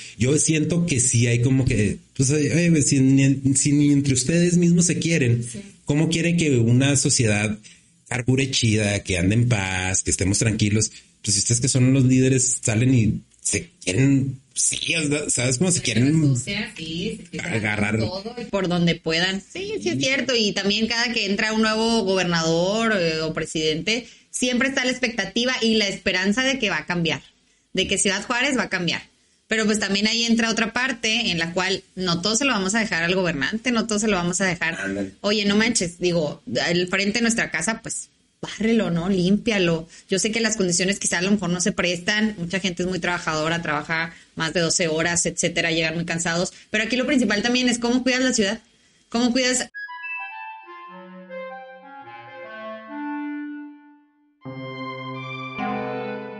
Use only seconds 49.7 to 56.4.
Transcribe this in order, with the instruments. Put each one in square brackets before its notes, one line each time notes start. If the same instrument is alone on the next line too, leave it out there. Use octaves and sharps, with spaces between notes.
[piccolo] G#6
B5
E7
G5
A5
[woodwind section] F4
F#3
C5
G5
C#4
A#2
C5
A3
D4
[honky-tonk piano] C3 [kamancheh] C6
[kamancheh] D6
[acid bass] G#3 [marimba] C4 F#5 G5 [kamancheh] A4 B4